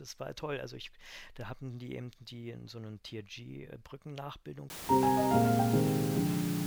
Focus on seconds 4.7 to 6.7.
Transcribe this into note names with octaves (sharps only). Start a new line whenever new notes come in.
C3 G3 C4 A#5
G#5
D#5
A#2 G#3 C4 F5
F5
G5
C3 D#3 G#3 C4
D3 F3 G#3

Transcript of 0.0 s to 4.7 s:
das war toll. Also ich, da hatten die eben die in so eine TRG-Brückennachbildung